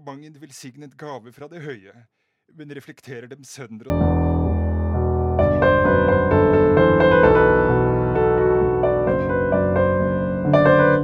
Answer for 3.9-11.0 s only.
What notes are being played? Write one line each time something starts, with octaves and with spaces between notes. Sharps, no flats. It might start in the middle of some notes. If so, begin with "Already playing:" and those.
Already playing: E1 D5
E2
E1
B2
G1 D5
C5
F#2 B4
C5
G1 A4
A4
E3 C5
C5
B4
B1 A4
B4
B2
B2 A4
F#4
B1
D5
F#1 C5
B4
F#2 D5
C5
F#1
D3
D5
C5
B4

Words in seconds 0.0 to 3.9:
mange en velsignet gave fra det høye, men reflekterer dem sønder